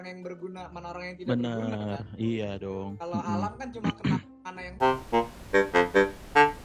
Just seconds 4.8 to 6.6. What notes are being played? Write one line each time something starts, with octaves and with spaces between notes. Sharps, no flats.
C3
A#2
G2
F2
G2
D3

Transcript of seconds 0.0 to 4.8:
yang berguna mana orang yang tidak berguna benar kan? iya dong. Kalau Mm-mm. alam kan cuma kenal mana yang